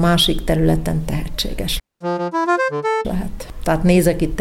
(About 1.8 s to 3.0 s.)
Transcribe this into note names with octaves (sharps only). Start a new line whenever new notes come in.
F3
F3
E4
F4
C5
D3
A4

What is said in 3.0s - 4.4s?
lehet. Tehát nézek itt